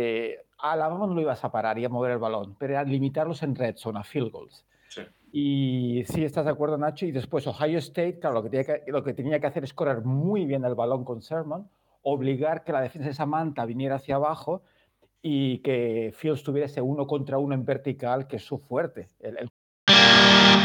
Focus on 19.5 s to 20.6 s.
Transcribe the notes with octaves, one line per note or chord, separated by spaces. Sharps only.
G3 A#3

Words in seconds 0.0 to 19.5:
Alabama no lo ibas a parar y a mover el balón, pero era limitarlos en red zone, a field goals. Y sí, estás de acuerdo, Nacho. Y después Ohio State, claro, lo que, tenía que, hacer es correr muy bien el balón con Sermon, obligar que la defensa de Samantha viniera hacia abajo y que Fields tuviera ese uno contra uno en vertical, que es su fuerte, el,